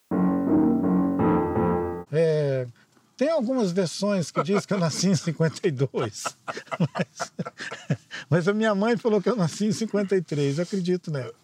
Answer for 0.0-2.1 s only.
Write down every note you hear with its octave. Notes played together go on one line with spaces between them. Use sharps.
F#1
F#2 D#3 A#3
F#1
F2 D#3
F2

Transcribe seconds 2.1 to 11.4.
É, tem algumas versões que diz que eu nasci em 52, mas, mas a minha mãe falou que eu nasci em 53, eu acredito nela.